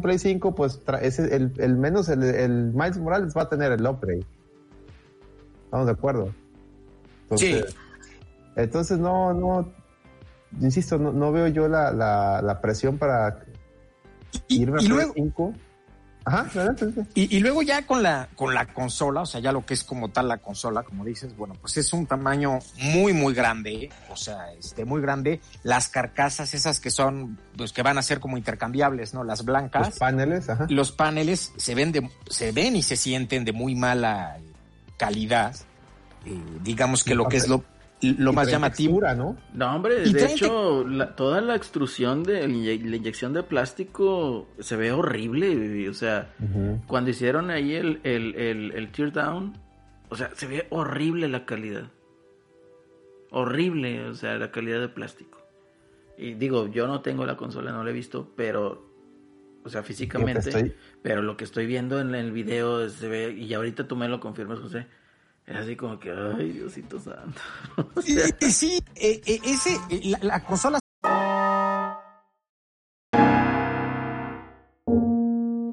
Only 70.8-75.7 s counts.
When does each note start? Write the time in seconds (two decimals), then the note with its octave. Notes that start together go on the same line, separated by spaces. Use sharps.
71.04 G3 D#5 A5 A#5
73.13 C2 G2 A#3 G#5
74.87 A#3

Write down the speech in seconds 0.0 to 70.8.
Play 5, pues ese, el, el menos el, el Miles Morales va a tener el upgrade. Estamos de acuerdo. Entonces, entonces no, no, insisto, no, no veo yo la, la, la presión para Y, irme a y Play luego, 5. Ajá. Y, y luego ya con la, con la consola, o sea, ya lo que es como tal la consola, como dices, bueno, pues es un tamaño muy, muy grande, o sea, este, muy grande. Las carcasas esas que son, pues que van a ser como intercambiables, ¿no? Las blancas. Los paneles, ajá. los paneles se ven de, se ven y se sienten de muy mala calidad. Eh, digamos que lo que es lo, lo Y más llamativo. textura, ¿no? No, hombre, Y de hecho, la- toda la extrusión de la inyección de plástico se ve horrible. O sea, cuando hicieron ahí el, el, el, el tear down, o sea, se ve horrible la calidad. Horrible, o sea, la calidad de plástico. Y digo, yo no tengo la consola, no la he visto, pero, o sea, físicamente, estoy- pero lo que estoy viendo en el video se ve, y ahorita tú me lo confirmas, José, Es así como que, ay, Diosito santo. O Y- sea, y sí, eh, eh, ese, eh, la, la consola